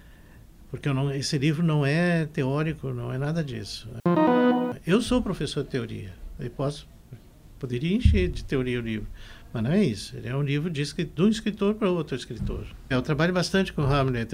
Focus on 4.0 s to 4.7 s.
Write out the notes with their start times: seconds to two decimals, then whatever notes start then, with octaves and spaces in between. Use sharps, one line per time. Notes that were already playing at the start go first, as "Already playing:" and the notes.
4.06 F3
4.16 D#4
4.27 B3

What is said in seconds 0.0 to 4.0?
porque não, esse livro não é teórico, não é nada disso.